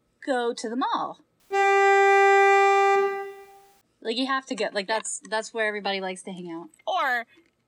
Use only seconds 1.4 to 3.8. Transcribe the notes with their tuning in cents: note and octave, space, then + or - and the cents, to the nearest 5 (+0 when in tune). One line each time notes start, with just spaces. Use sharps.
G4 +15